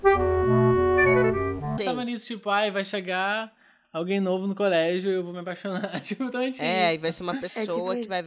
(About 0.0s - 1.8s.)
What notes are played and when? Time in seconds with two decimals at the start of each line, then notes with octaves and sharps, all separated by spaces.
0.05 G4
0.16 E2 F#4
0.45 B2 A3
0.73 E2
0.97 D5
1.03 B2 A3 C#5
1.15 B4
1.23 A4
1.31 F#2 G4
1.61 D3 A3